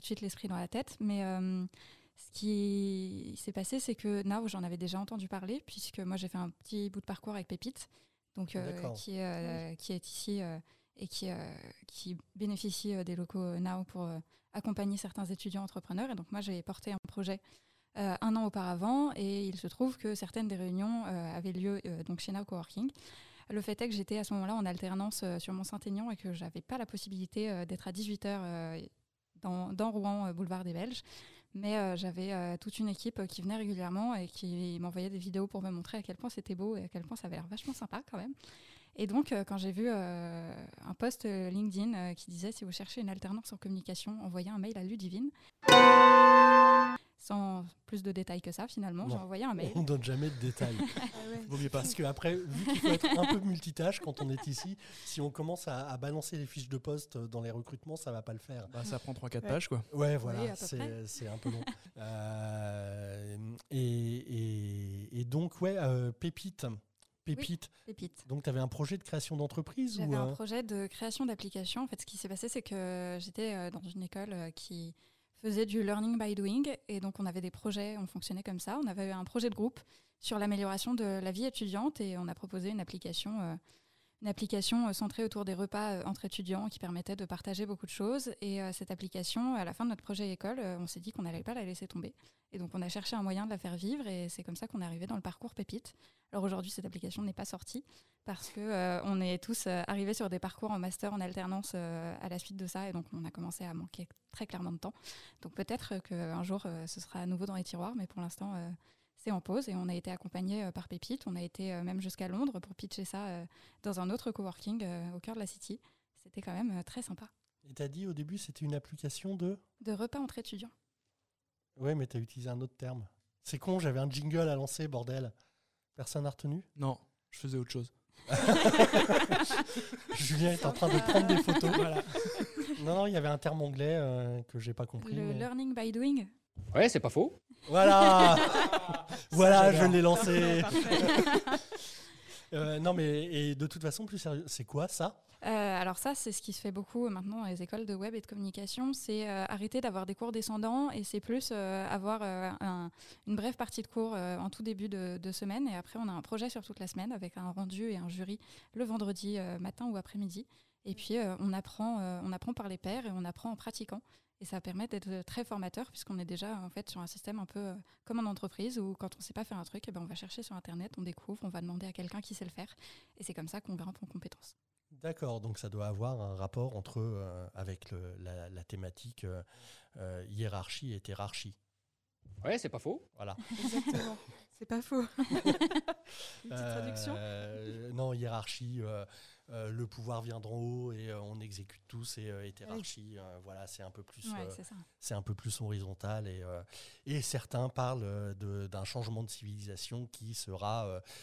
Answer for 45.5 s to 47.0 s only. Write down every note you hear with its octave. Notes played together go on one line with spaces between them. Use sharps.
B3 B4 C5 F#5 A5